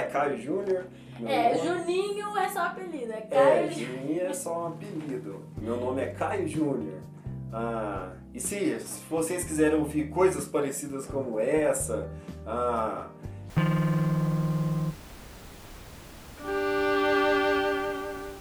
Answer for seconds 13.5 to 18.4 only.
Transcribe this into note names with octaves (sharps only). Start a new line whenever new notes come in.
D#3 F3
D4 G4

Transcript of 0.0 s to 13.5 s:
É Caio Júnior. É, nome... Juninho é só apelido. É, Caio... é, Juninho é só um apelido. Meu nome é Caio Júnior. Ah, e se, se, vocês quiserem ouvir coisas parecidas como essa, ah,